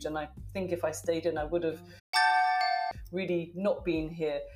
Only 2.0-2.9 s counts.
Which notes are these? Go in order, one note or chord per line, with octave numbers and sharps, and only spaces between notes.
F#5 A5 D6 G6 A6
F5